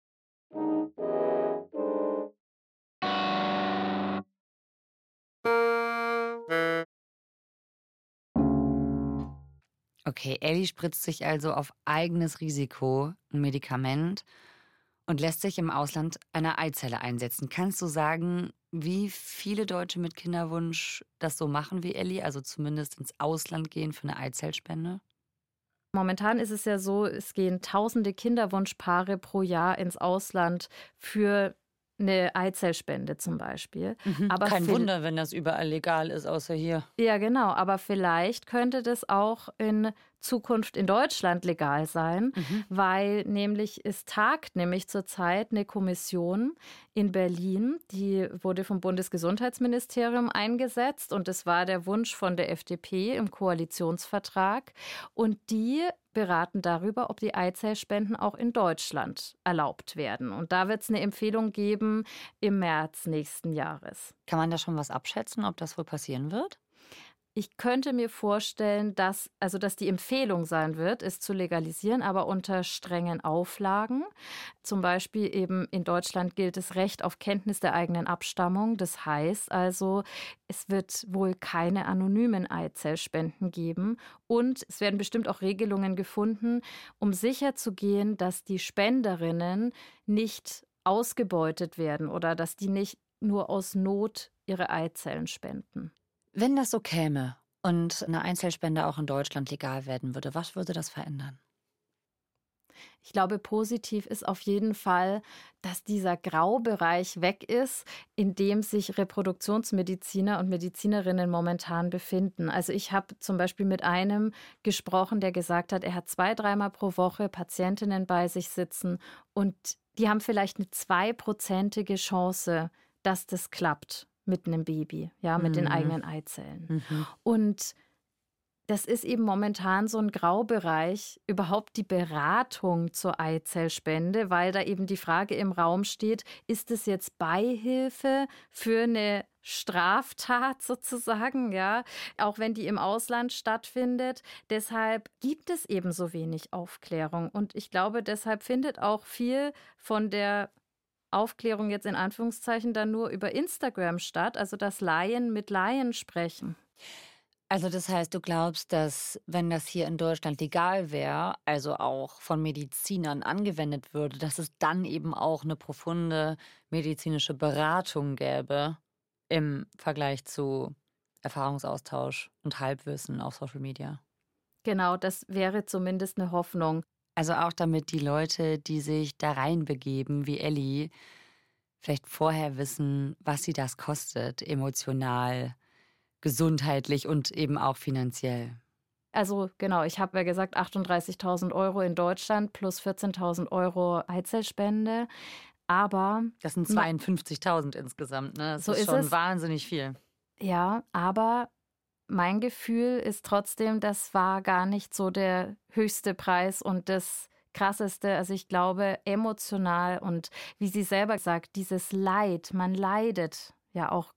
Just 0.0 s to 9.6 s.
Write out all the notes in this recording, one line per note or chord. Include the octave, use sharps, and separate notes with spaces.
D#2 D3 G#3 D#4
F#2 E3 B3 G4 G#4 D#5
G3 G#3 D4 D#4 A4 C5
G2 F#4
A#3 A#4
E3
D2 C#3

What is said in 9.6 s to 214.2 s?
Okay, Ellie spritzt sich also auf eigenes Risiko ein Medikament und lässt sich im Ausland eine Eizelle einsetzen. Kannst du sagen, wie viele Deutsche mit Kinderwunsch das so machen wie Ellie, also zumindest ins Ausland gehen für eine Eizellspende? Momentan ist es ja so, es gehen tausende Kinderwunschpaare pro Jahr ins Ausland für eine Eizellspende zum Beispiel. Mhm. Aber Kein Wunder, wenn das überall legal ist, außer hier. Ja, genau. Aber vielleicht könnte das auch in Zukunft in Deutschland legal sein, mhm. weil nämlich es tagt nämlich zurzeit eine Kommission in Berlin, die wurde vom Bundesgesundheitsministerium eingesetzt und es war der Wunsch von der FDP im Koalitionsvertrag und die beraten darüber, ob die Eizellspenden auch in Deutschland erlaubt werden. Und da wird es eine Empfehlung geben im März nächsten Jahres. Kann man da schon was abschätzen, ob das wohl passieren wird? Ich könnte mir vorstellen, dass, also, dass die Empfehlung sein wird, es zu legalisieren, aber unter strengen Auflagen. Zum Beispiel eben in Deutschland gilt das Recht auf Kenntnis der eigenen Abstammung. Das heißt also, es wird wohl keine anonymen Eizellspenden geben und es werden bestimmt auch Regelungen gefunden, um sicherzugehen, dass die Spenderinnen nicht ausgebeutet werden oder dass die nicht nur aus Not ihre Eizellen spenden. Wenn das so käme und eine Einzelspende auch in Deutschland legal werden würde, was würde das verändern? Ich glaube, positiv ist auf jeden Fall, dass dieser Graubereich weg ist, in dem sich Reproduktionsmediziner und Medizinerinnen momentan befinden. Also ich habe zum Beispiel mit einem gesprochen, der gesagt hat, er hat zwei, dreimal pro Woche Patientinnen bei sich sitzen und die haben vielleicht eine zweiprozentige Chance, dass das klappt mit einem Baby, ja, mit mhm. den eigenen Eizellen. Mhm. Und das ist eben momentan so ein Graubereich, überhaupt die Beratung zur Eizellspende, weil da eben die Frage im Raum steht, ist es jetzt Beihilfe für eine Straftat sozusagen, ja, auch wenn die im Ausland stattfindet. Deshalb gibt es eben so wenig Aufklärung. Und ich glaube, deshalb findet auch viel von der Aufklärung jetzt in Anführungszeichen dann nur über Instagram statt, also dass Laien mit Laien sprechen. Also das heißt, du glaubst, dass wenn das hier in Deutschland legal wäre, also auch von Medizinern angewendet würde, dass es dann eben auch eine profunde medizinische Beratung gäbe im Vergleich zu Erfahrungsaustausch und Halbwissen auf Social Media. Genau, das wäre zumindest eine Hoffnung. Also auch damit die Leute, die sich da reinbegeben, wie Ellie, vielleicht vorher wissen, was sie das kostet, emotional, gesundheitlich und eben auch finanziell. Also genau, ich habe ja gesagt 38.000 Euro in Deutschland plus 14.000 Euro Eizellspende. Aber das sind 52.000 insgesamt. Ne? Das so ist, ist schon es. wahnsinnig viel. Ja, aber mein Gefühl ist trotzdem, das war gar nicht so der höchste Preis und das krasseste. Also ich glaube, emotional und wie sie selber sagt, dieses Leid, man leidet ja auch